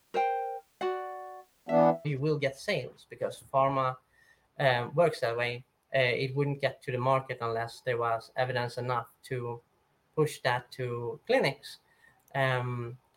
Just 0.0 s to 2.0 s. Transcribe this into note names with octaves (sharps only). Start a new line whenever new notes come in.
A#4 C5 G5
F#4 D5 F#5
E3 B3 D4 E5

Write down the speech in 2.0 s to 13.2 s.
you will get sales because pharma um, works that way. Uh, it wouldn't get to the market unless there was evidence enough to push that to clinics. Um,